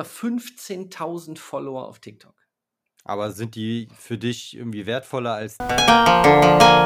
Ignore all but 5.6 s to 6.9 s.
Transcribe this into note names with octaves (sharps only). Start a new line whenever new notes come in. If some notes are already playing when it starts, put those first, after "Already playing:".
Already playing: B3
B2
G#5
A#3 G5
F3
D3
F3
A#3 G#5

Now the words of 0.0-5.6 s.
15.000 Follower auf TikTok. Aber sind die für dich irgendwie wertvoller als